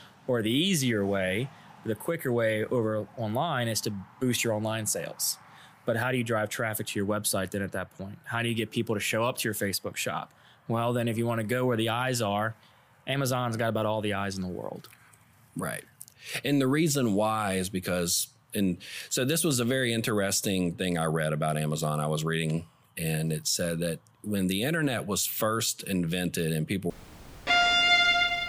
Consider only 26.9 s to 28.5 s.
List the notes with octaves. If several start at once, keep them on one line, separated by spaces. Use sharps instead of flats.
F5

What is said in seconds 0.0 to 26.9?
Or the easier way the quicker way over online is to boost your online sales. But how do you drive traffic to your website then at that point? How do you get people to show up to your Facebook shop? Well, then if you want to go where the eyes are, Amazon's got about all the eyes in the world. Right. And the reason why is because and so this was a very interesting thing I read about Amazon. I was reading and it said that when the internet was first invented and people